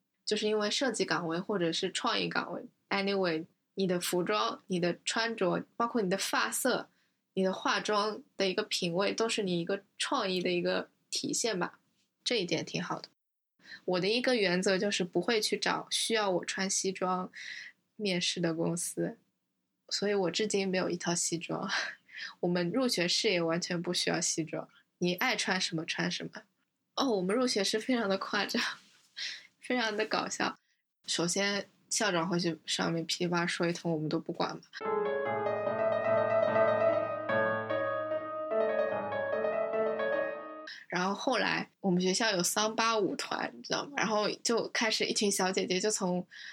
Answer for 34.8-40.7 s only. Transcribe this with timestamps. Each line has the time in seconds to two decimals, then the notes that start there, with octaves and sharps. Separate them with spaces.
34.81 A4
34.85 G#3 G#4
35.05 C#5
35.25 A2 G#4
35.46 D#5
35.66 A2 D#5
35.79 E5
35.92 D#5
36.04 A2 E5
36.17 D#5
36.30 E5
36.42 D#5
36.48 A2
36.55 E5
36.68 D#5
36.80 E5
36.88 D#4 D#5
37.29 A2 C#5
37.70 D#4 C#5
38.11 D#4
38.51 A3 E5
38.60 D#5
38.69 C#5
38.79 D#5
38.92 G#2 D#5
39.12 C#5
39.32 A3 D#5
39.44 D#5
39.52 E5
39.73 A3 E5
39.86 D#5
39.99 C#5
40.12 D#4 D#5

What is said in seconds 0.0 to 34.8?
就是因为设计岗位或者是创意岗位，anyway，你的服装、你的穿着，包括你的发色。你的化妆的一个品味都是你一个创意的一个体现吧，这一点挺好的。我的一个原则就是不会去找需要我穿西装面试的公司，所以我至今没有一套西装。我们入学试也完全不需要西装，你爱穿什么穿什么。哦，我们入学式非常的夸张，非常的搞笑。首先。校长会去上面噼里啪啦说一通，我们都不管嘛。